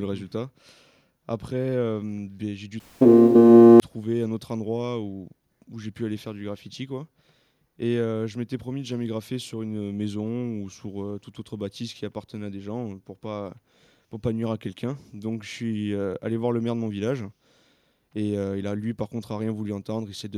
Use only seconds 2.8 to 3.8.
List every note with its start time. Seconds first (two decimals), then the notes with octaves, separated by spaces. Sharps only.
3.01 C3
3.05 A#2
3.35 A#2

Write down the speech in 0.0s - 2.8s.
le résultat. Après, ben, j'ai dû